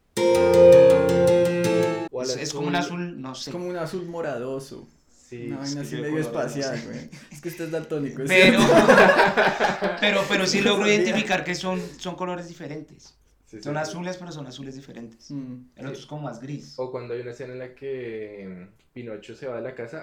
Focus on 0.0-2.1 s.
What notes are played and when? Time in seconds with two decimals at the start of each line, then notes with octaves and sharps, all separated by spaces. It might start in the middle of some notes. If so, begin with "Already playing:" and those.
0.17 F3 A#4
0.35 F2
0.54 F3
0.72 C#3
0.90 F2
1.09 F3
1.27 F3
1.45 F3
1.64 E3 A4
1.83 E3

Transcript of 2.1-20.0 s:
O Es, es como un azul, no Es sé. como un azul moradoso. Sí, una vaina es así que yo medio no espacial, güey. Es que usted es daltónico. es Pero, pero, pero sí No logro identificar que son, son colores diferentes. sí, sí, Son sí. azules, pero son azules diferentes. Mm. El otro es como más gris. O cuando hay una escena en la que mm, Pinocho se va de la casa,